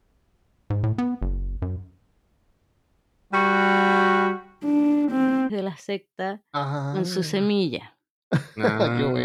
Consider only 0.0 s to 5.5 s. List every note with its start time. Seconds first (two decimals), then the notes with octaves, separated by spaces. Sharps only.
0.70 G#2
0.83 A2
0.98 B3
1.22 F#1
1.62 F#2
3.33 G3 F#4
4.64 D4
5.12 C4